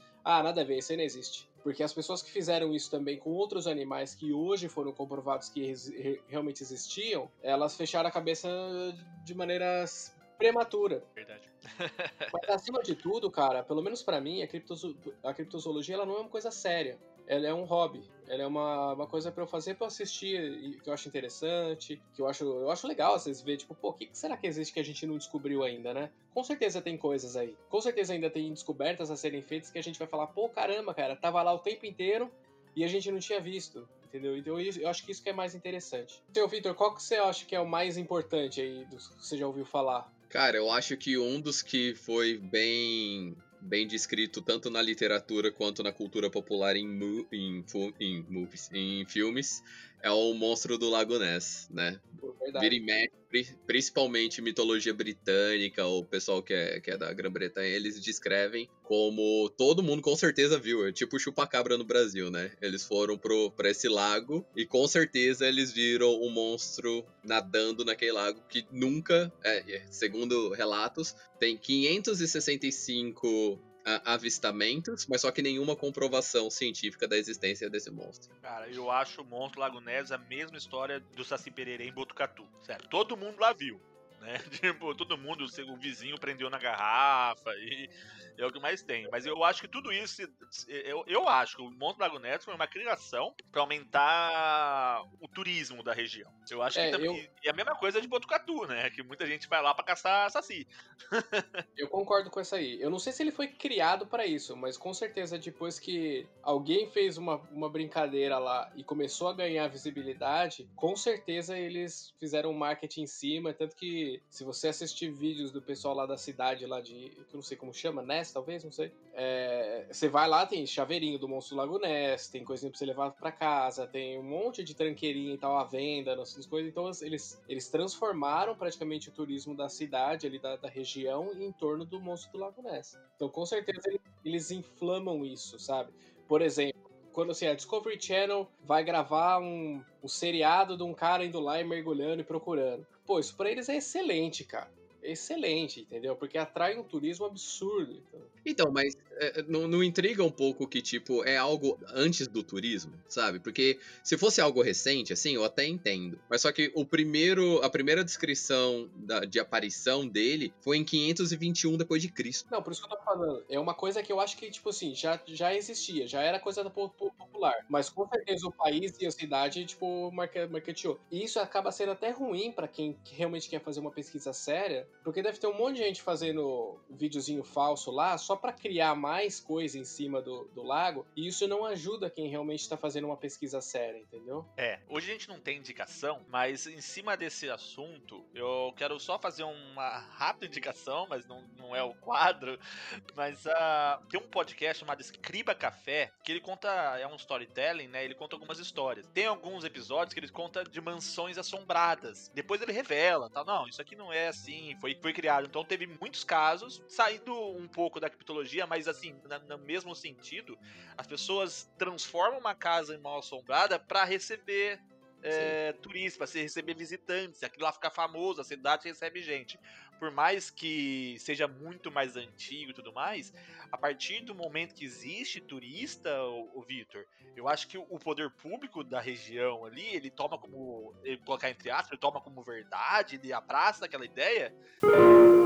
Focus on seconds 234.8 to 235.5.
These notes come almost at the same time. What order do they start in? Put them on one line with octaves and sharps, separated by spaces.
G#4 A#4 D5 F4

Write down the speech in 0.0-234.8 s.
ah, nada a ver, isso aí não existe. Porque as pessoas que fizeram isso também com outros animais que hoje foram comprovados que realmente existiam, elas fecharam a cabeça de maneiras prematura. Verdade. Mas acima de tudo, cara, pelo menos para mim, a, criptozo a criptozoologia ela não é uma coisa séria ela é um hobby. Ela é uma, uma coisa para eu fazer para assistir que eu acho interessante, que eu acho, eu acho legal vocês verem, tipo, pô, o que será que existe que a gente não descobriu ainda, né? Com certeza tem coisas aí. Com certeza ainda tem descobertas a serem feitas que a gente vai falar, pô, caramba, cara, tava lá o tempo inteiro e a gente não tinha visto, entendeu? Então eu acho que isso que é mais interessante. Então, Victor, qual que você acha que é o mais importante aí dos que você já ouviu falar? Cara, eu acho que um dos que foi bem bem descrito tanto na literatura quanto na cultura popular em, mu em, em, movies, em filmes, é o monstro do Lago Ness, né? Vira e mexe, principalmente mitologia britânica, o pessoal que é, que é da Grã-Bretanha, eles descrevem como todo mundo com certeza viu, é tipo chupacabra no Brasil, né? Eles foram pro, pra esse lago e com certeza eles viram um monstro nadando naquele lago que nunca, é, segundo relatos, tem 565 avistamentos, mas só que nenhuma comprovação científica da existência desse monstro. Cara, eu acho o monstro Lago Neves a mesma história do Saci Pererê em Botucatu. Certo? Todo mundo lá viu. Né? Tipo, todo mundo, o vizinho prendeu na garrafa e é o que mais tem. Mas eu acho que tudo isso, eu, eu acho que o Monte Lago Neto foi uma criação para aumentar o turismo da região. Eu acho é, que também, eu... é a mesma coisa de Botucatu, né? Que muita gente vai lá para caçar saci. eu concordo com essa aí. Eu não sei se ele foi criado para isso, mas com certeza depois que alguém fez uma, uma brincadeira lá e começou a ganhar visibilidade, com certeza eles fizeram um marketing em cima, tanto que se você assistir vídeos do pessoal lá da cidade lá de, que eu não sei como chama, Ness, talvez, não sei. É, você vai lá, tem chaveirinho do Monstro Lago Ness, tem coisinha pra você levar para casa, tem um monte de tranqueirinha e tal à venda, essas coisas. Então eles, eles transformaram praticamente o turismo da cidade, ali da, da região, em torno do Monstro do Lago Ness. Então com certeza eles inflamam isso, sabe? Por exemplo, quando assim, a Discovery Channel vai gravar um, um seriado de um cara indo lá e mergulhando e procurando. Pô, isso pra eles é excelente, cara excelente, entendeu? Porque atrai um turismo absurdo. Então, então mas é, não, não, intriga um pouco que, tipo, é algo antes do turismo, sabe? Porque se fosse algo recente, assim, eu até entendo. Mas só que o primeiro, a primeira descrição da, de aparição dele foi em 521 depois de Cristo. Não, por isso que eu tô falando. É uma coisa que eu acho que, tipo assim, já, já existia, já era coisa popular. Mas com certeza o país e a cidade, tipo, marketeou. E isso acaba sendo até ruim para quem realmente quer fazer uma pesquisa séria, porque deve ter um monte de gente fazendo videozinho falso lá só para criar mais coisa em cima do, do lago, e isso não ajuda quem realmente está fazendo uma pesquisa séria, entendeu? É, hoje a gente não tem indicação, mas em cima desse assunto, eu quero só fazer uma rápida indicação, mas não, não é o quadro, mas uh, tem um podcast chamado Escriba Café, que ele conta, é um storytelling, né? Ele conta algumas histórias. Tem alguns episódios que ele conta de mansões assombradas. Depois ele revela, tá? Não, isso aqui não é assim, foi, foi criado. Então teve muitos casos, saindo um pouco da criptologia, mas assim, na, no mesmo sentido, as pessoas transformam uma casa em mal assombrada para receber é, turistas, para receber visitantes, aquilo lá fica famoso, a cidade recebe gente. Por mais que seja muito mais antigo e tudo mais, a partir do momento que existe turista, o, o Vitor, eu acho que o poder público da região ali, ele toma como, ele colocar entre aspas, ele toma como verdade, ele abraça aquela ideia,